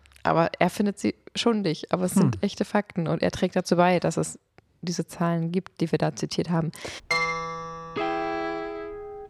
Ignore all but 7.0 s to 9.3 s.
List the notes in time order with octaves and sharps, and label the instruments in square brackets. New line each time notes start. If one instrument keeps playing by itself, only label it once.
[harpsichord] E3 [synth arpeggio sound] C7
[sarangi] E4 [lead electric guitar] G#4 G5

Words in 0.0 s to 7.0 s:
aber er findet sie schundig, aber es hm. sind echte Fakten und er trägt dazu bei, dass es diese Zahlen gibt, die wir da zitiert haben.